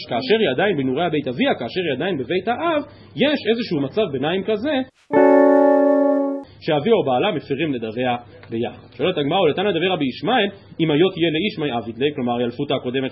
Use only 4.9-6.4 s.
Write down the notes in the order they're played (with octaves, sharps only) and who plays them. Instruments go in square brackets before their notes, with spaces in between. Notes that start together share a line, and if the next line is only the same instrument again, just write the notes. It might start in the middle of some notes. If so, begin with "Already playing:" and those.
[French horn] C#4 [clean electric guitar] F#4 A4 [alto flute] D5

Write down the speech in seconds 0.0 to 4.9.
שכאשר היא עדיין בנעורי הבית אביה, כאשר היא עדיין בבית האב, יש איזשהו מצב ביניים כזה